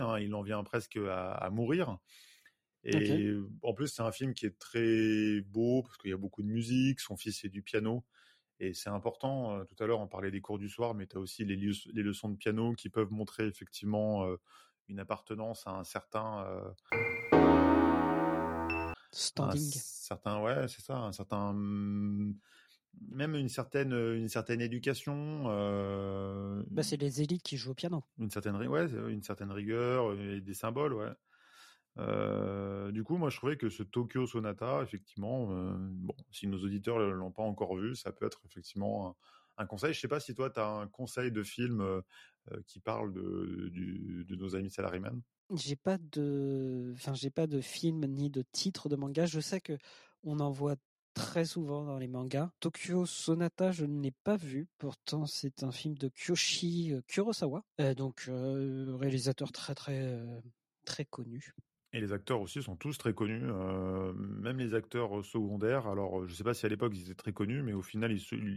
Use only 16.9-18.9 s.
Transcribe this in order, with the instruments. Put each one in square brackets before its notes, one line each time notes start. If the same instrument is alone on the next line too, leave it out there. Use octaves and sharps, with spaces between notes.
[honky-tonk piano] C7 D7
[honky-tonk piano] E2 [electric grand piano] C#4 D#4 F#4
[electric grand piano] E7